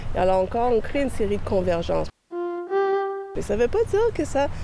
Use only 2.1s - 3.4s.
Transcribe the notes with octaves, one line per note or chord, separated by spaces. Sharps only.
F4
G4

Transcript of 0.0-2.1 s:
Et alors encore, on crée une série de convergences.